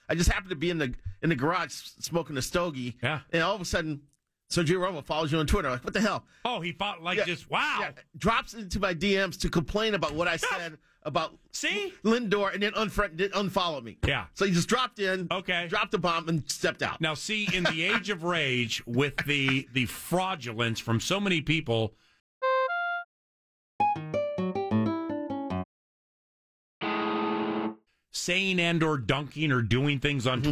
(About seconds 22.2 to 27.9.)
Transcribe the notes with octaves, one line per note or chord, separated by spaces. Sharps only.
C5
F5
G#5
D#3
D5
F#3
G4
A2
E4
D4
C#4
F#2
A2 G#3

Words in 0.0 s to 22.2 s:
I just happened to be in the in the garage smoking a stogie. Yeah. And all of a sudden, Sergio Romo follows you on Twitter. Like, what the hell? Oh, he fought like just wow. Drops into my DMs to complain about what I said about See? Lindor and then unfriend, unfollow me. Yeah. So he just dropped in, Okay. dropped a bomb, and stepped out. Now, see, in the age of rage, with the the fraudulence from so many people